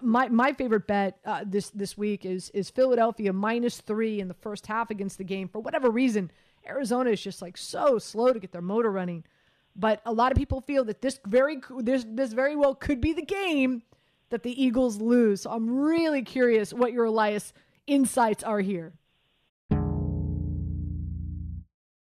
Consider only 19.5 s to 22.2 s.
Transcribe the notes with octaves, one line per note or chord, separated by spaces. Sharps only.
A#1 E2 D3 G#3